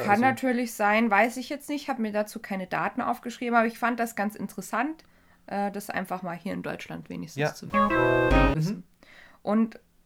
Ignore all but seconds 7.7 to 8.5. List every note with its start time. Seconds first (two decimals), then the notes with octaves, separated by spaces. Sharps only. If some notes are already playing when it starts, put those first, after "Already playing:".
7.74 G#3 C#5
7.90 B2 E4 C5
8.31 G1 C#3 G3 C4 D#4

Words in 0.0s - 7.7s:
Kann also, natürlich sein, weiß ich jetzt nicht, habe mir dazu keine Daten aufgeschrieben, aber ich fand das ganz interessant, äh, das einfach mal hier in Deutschland wenigstens Ja, zu mhm.